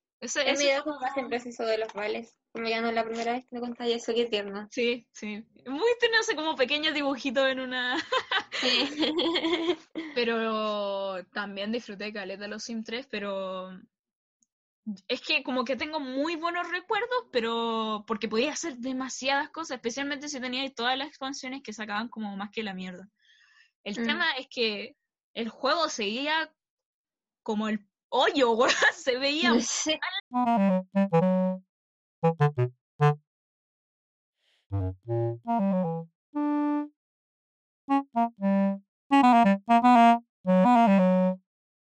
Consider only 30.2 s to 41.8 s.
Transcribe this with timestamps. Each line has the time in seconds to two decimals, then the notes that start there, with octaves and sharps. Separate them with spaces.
30.34 B3
30.46 A#3
30.57 G3
30.70 F#3
30.95 G3
31.13 E3
31.21 F#3
32.23 E3
32.40 D3
32.58 B2
33.01 D3
34.72 G2
34.81 F#2
35.07 A#2
35.47 A#3
35.59 G3
35.72 F#3
35.84 E3
36.35 D4
37.90 C#4
38.16 A#3
38.41 G3
39.12 C#4
39.23 B3
39.33 A#3
39.45 G3
39.69 A#3
39.83 B3
39.96 A#3
40.47 F#3
40.65 B3
40.76 A#3
40.87 G3
40.99 F#3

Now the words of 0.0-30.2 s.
Ese, En mi como siempre eso de los vales. Como ya no es la primera vez que me contáis eso, qué tierno. sí, sí. Muy tierno, no sé, como pequeños dibujitos en una... Sí. Pero también disfruté caleta los Sims 3, pero es que como que tengo muy buenos recuerdos, pero porque podía hacer demasiadas cosas, especialmente si tenía todas las expansiones que sacaban como más que la mierda. El Mm. tema es que el juego seguía como el hoyo, weón, se veía, Sí.